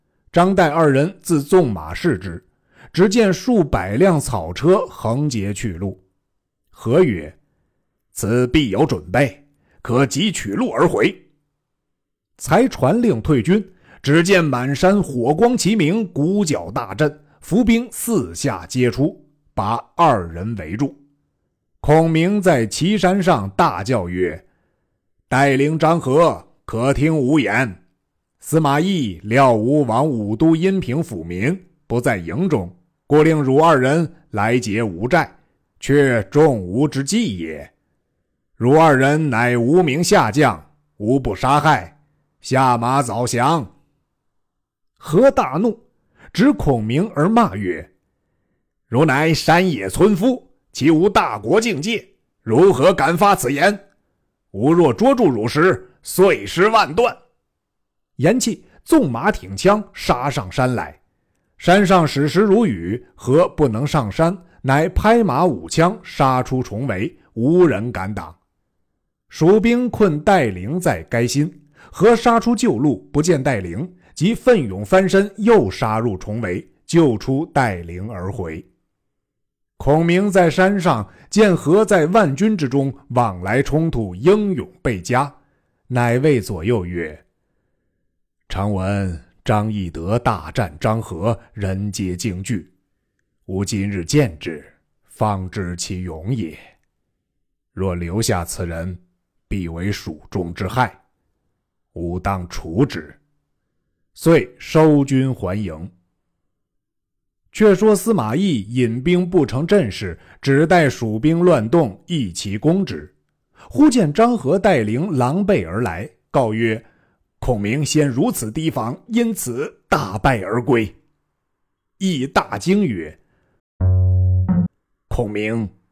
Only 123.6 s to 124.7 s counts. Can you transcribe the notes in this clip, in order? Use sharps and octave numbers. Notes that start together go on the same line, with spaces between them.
F#2
G#2 F3 F#3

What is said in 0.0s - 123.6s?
张岱二人自纵马视之，只见数百辆草车横截去路。何曰：“此必有准备，可即取路而回。”才传令退军，只见满山火光齐鸣，鼓角大震，伏兵四下皆出，把二人围住。孔明在岐山上大叫曰：“带领张合，可听吾言。”司马懿料吾往武都阴平抚民，不在营中，故令汝二人来劫吴寨，却中吾之计也。汝二人乃无名下将，无不杀害，下马早降。何大怒，指孔明而骂曰：“汝乃山野村夫，岂无大国境界？如何敢发此言？吾若捉住汝时，碎尸万段。”言讫，纵马挺枪，杀上山来。山上矢石如雨，何不能上山？乃拍马舞枪，杀出重围，无人敢挡。蜀兵困戴陵在该心，何杀出旧路，不见戴陵，即奋勇翻身，又杀入重围，救出戴陵而回。孔明在山上见何在万军之中往来冲突，英勇倍加，乃谓左右曰。常闻张翼德大战张合，人皆惊惧。吾今日见之，方知其勇也。若留下此人，必为蜀中之害，吾当除之。遂收军还营。却说司马懿引兵不成阵势，只待蜀兵乱动，一齐攻之。忽见张合带领狼狈而来，告曰。孔明先如此提防，因此大败而归。亦大惊曰